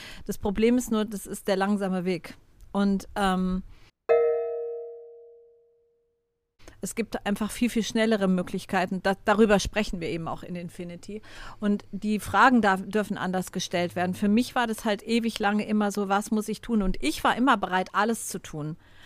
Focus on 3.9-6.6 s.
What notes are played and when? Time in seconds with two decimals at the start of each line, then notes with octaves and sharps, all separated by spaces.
4.09 A#4 D#5 E5 F#5